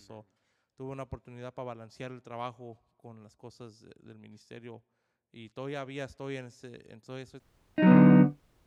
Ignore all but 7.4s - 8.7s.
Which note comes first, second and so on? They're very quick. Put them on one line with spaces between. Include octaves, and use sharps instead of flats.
D#4 F#3 B3 D3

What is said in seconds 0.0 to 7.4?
So, tuve una oportunidad para balancear el trabajo con las cosas de- del ministerio. Y todavía estoy en ese, estoy